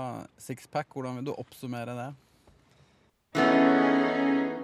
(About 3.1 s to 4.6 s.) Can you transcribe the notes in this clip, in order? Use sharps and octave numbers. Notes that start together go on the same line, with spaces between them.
E3 A3 B3 C#4 D#4 G#4